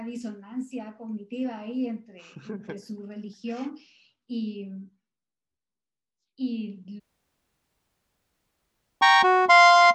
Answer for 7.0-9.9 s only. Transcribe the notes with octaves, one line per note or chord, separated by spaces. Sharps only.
G5 A#5 C#6
F#4
F5 C6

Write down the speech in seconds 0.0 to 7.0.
disonancia cognitiva ahí entre, su religión y, y,